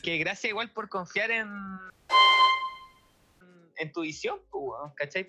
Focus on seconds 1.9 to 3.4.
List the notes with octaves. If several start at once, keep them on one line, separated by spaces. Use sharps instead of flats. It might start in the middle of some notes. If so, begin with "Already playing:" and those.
C6